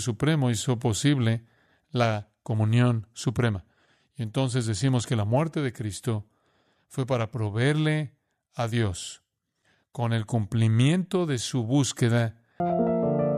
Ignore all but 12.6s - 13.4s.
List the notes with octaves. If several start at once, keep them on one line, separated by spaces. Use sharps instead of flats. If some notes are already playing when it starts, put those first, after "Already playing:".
Already playing: F3 F5
E5
A#3
E5
D3 D5
D5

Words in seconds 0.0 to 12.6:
supremo hizo posible la comunión suprema. Y entonces decimos que la muerte de Cristo fue para proveerle a Dios con el cumplimiento de su búsqueda